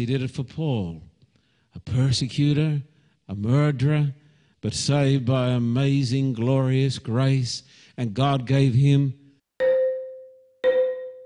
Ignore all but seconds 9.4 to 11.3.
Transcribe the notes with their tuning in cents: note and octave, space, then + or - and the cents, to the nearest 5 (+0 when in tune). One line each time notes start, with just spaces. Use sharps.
C5 -10
C5 -35